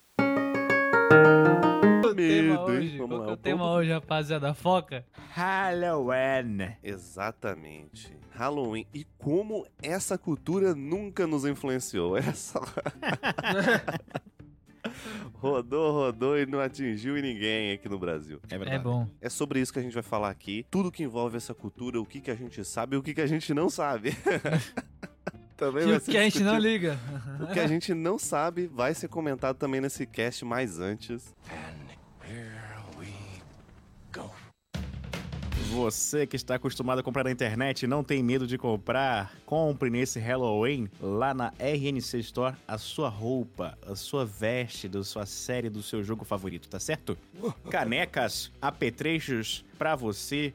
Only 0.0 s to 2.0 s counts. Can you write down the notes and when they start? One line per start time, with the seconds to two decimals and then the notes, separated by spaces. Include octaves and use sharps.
0.19 C#4
0.36 D#5
0.54 C#5
0.70 C#5
0.93 A#4
1.11 D#3
1.24 D#4
1.45 F3
1.63 D#4
1.82 G#3